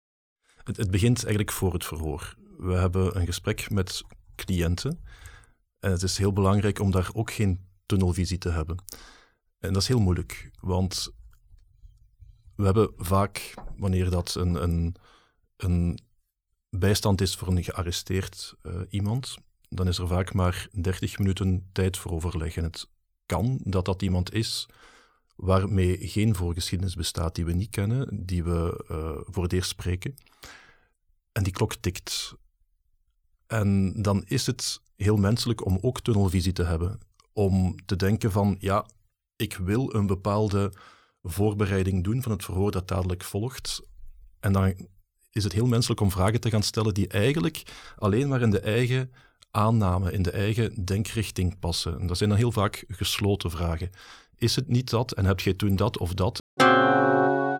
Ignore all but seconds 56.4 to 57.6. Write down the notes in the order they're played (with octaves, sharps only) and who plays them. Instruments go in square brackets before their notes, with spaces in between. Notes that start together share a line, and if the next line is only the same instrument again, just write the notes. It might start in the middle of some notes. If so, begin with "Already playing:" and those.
[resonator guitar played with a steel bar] A#2 C4 [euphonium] C#3 [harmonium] F#4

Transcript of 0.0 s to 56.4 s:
Het, het begint eigenlijk voor het verhoor. We hebben een gesprek met cliënten en het is heel belangrijk om daar ook geen tunnelvisie te hebben. En dat is heel moeilijk, want we hebben vaak, wanneer dat een, een, een bijstand is voor een gearresteerd uh, iemand, dan is er vaak maar 30 minuten tijd voor overleg. En het kan dat dat iemand is waarmee geen voorgeschiedenis bestaat, die we niet kennen, die we uh, voor het eerst spreken. En die klok tikt. En dan is het heel menselijk om ook tunnelvisie te hebben. Om te denken van, ja, ik wil een bepaalde voorbereiding doen van het verhoor dat dadelijk volgt. En dan is het heel menselijk om vragen te gaan stellen die eigenlijk alleen maar in de eigen aanname, in de eigen denkrichting passen. En dat zijn dan heel vaak gesloten vragen. Is het niet dat? En heb jij toen dat of dat?